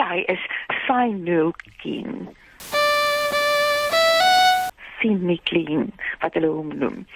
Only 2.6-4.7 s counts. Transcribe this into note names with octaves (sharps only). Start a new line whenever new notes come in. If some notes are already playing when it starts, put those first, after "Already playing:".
D5
D5
E5
F#5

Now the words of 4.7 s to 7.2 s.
synuclein wat hulle hom noem.